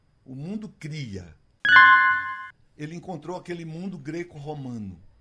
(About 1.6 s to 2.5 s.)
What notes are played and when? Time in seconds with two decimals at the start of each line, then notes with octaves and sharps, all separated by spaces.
1.65 G#6
1.69 F#6
1.72 A6
1.76 C6